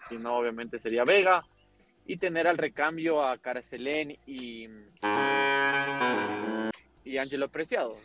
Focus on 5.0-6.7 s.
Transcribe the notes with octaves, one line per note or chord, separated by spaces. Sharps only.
G#2
C#3
C#3
C#3
B2
G#2
G#2
A2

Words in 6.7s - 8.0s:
y Angelo Preciado.